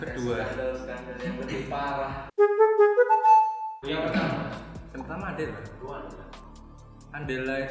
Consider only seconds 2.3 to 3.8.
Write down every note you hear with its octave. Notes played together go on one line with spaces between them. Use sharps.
G#4
A4
G#4
B4
A5
A5